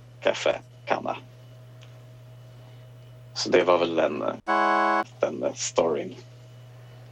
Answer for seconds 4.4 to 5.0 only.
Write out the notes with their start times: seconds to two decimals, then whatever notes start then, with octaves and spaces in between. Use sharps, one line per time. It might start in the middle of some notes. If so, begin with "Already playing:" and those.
4.48 G#3 E4 C#5 F#5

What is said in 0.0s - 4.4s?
kaffekanna. Så det var väl den,